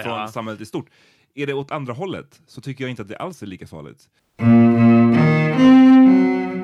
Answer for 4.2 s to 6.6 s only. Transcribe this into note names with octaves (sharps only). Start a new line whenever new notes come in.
A#2
A#2
D#3
C4
F#3